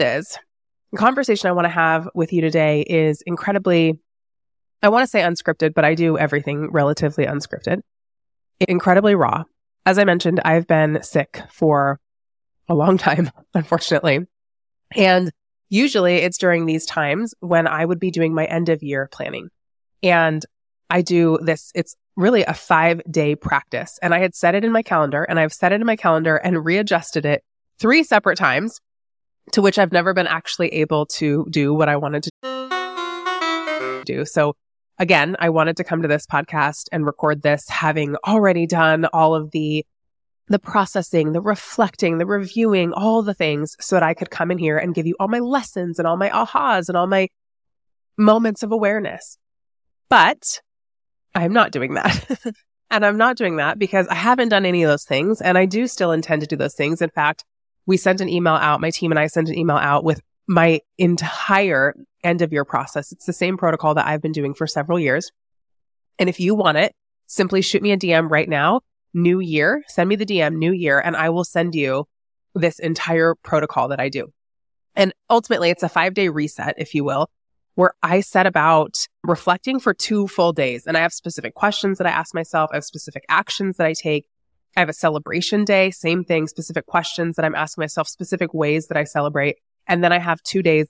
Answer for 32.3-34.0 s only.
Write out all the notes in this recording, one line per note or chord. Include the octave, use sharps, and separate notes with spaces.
C4
F#4
F4
F#4
E4
D#4
C3